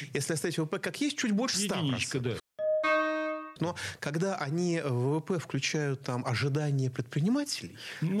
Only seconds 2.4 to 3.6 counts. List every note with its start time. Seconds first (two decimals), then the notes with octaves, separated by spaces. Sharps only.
2.59 D#5
2.84 D#4 C#6 E7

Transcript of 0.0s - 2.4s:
Если оставить ВВП как есть, чуть больше 100%. Единичка, да.